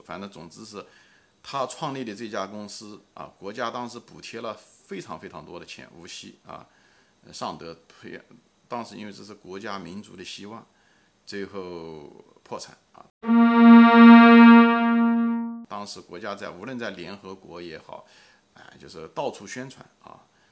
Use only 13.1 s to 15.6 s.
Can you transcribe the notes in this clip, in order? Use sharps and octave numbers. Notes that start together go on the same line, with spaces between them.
A#3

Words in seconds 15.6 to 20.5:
当时国家在无论在联合国也好，哎，就是到处宣传啊。